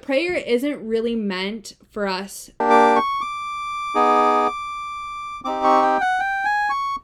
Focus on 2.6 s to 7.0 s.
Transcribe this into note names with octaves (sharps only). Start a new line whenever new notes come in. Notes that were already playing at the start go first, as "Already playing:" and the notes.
Already playing: A#3 D4 G4
D6
C#6
D6
B3 D#4 G#4
C4 D#4 G4 D6
C#6
G5
F#5
G5
G#5
C#6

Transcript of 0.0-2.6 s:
prayer isn't really meant for us